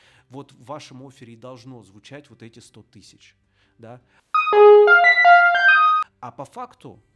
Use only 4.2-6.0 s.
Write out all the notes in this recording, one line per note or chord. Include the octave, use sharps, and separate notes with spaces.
D#6
G#4
F5
B6
F5
G6
D#6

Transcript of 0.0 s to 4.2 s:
Вот в вашем офере и должно звучать вот эти 100 тысяч. Да?